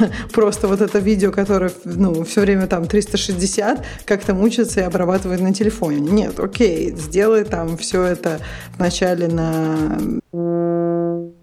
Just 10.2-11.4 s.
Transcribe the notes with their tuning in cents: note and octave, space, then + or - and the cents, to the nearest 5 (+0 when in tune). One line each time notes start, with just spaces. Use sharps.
F3 -40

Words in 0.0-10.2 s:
просто вот это видео, которое ну, все время там 360, как-то мучиться и обрабатывать на телефоне. Нет, окей, сделай там все это вначале на